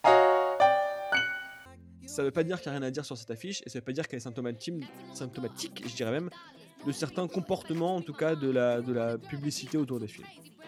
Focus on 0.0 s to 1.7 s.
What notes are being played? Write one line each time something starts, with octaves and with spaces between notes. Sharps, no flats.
F#4 C#5 D#5 F5 G#5 A#5
D5 G5
F#6 C#7 F#7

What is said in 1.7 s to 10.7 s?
Ça veut pas dire qu'il n'y a rien à dire sur cette affiche et ça veut pas dire qu'elle est symptomatique, symptomatique, je dirais même, de certains comportements, en tout cas de la, publicité autour des films.